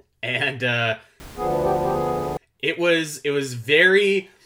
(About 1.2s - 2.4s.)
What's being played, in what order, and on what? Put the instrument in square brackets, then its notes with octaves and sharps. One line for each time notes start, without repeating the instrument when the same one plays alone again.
[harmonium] D2 D3 F3 B3 G#4
G4
G4
G#4